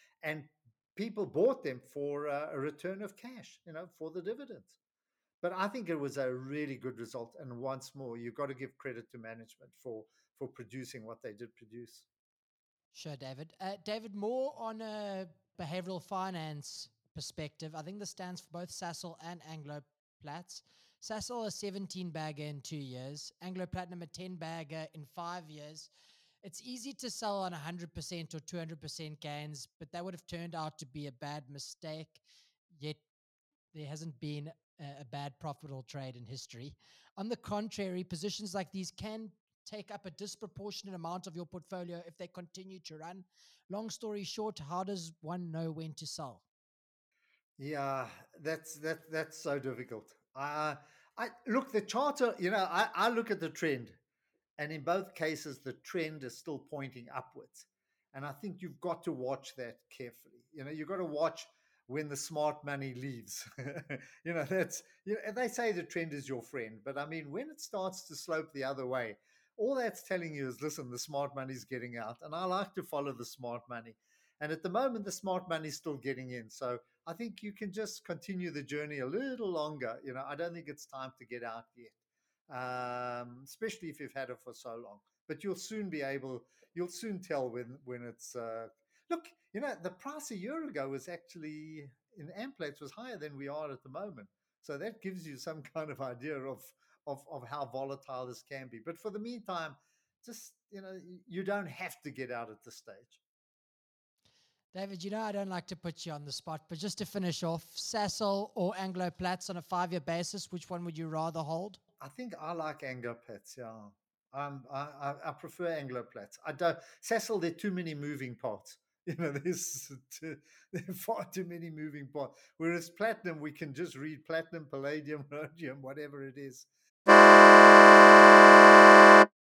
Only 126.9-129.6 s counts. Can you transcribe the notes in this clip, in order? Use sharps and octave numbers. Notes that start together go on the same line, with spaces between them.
G#3 E4 F#4 C5 D5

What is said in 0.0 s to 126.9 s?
And people bought them for uh, a return of cash, you know, for the dividends. But I think it was a really good result. And once more, you've got to give credit to management for for producing what they did produce. Sure, David. Uh, David, more on a behavioral finance perspective. I think this stands for both Sasol and Anglo Plats. Sasol a 17 bagger in two years, Anglo Platinum a 10 bagger in five years it's easy to sell on 100% or 200% gains, but that would have turned out to be a bad mistake. Yet there hasn't been a, a bad profitable trade in history. On the contrary, positions like these can take up a disproportionate amount of your portfolio if they continue to run. Long story short, how does one know when to sell? Yeah, that's that that's so difficult. Uh, I look the charter. You know, I, I look at the trend. And in both cases, the trend is still pointing upwards. And I think you've got to watch that carefully. You know, you've got to watch when the smart money leaves. you know, that's, you know, they say the trend is your friend. But I mean, when it starts to slope the other way, all that's telling you is listen, the smart money's getting out. And I like to follow the smart money. And at the moment, the smart money's still getting in. So I think you can just continue the journey a little longer. You know, I don't think it's time to get out yet um, especially if you've had it for so long. But you'll soon be able, you'll soon tell when when it's. Uh, look, you know, the price a year ago was actually in Amplats was higher than we are at the moment. So that gives you some kind of idea of of of how volatile this can be. But for the meantime, just you know, you don't have to get out at this stage. David, you know I don't like to put you on the spot, but just to finish off, Sasol or Anglo Plats on a five-year basis, which one would you rather hold? I think I like Anglo Plats. Yeah, um, I, I, prefer Anglo Plats. I don't Sasol. There are too many moving parts. You know, there's too, far too many moving parts. Whereas platinum, we can just read platinum, palladium, rhodium, whatever it is,